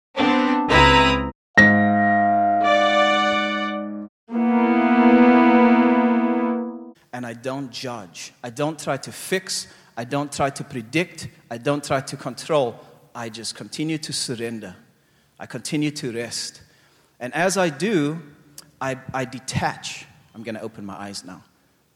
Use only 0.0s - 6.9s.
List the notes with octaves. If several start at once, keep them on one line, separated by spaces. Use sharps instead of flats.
B3 C4 D4
C#2 C4 E4 B4 A#5 D#6
G#2 F5 A#6
D5 F#5
A#3 B3 E4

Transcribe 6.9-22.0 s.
and I don't judge. I don't try to fix. I don't try to predict. I don't try to control. I just continue to surrender. I continue to rest. And as I do, I, I detach. I'm going to open my eyes now.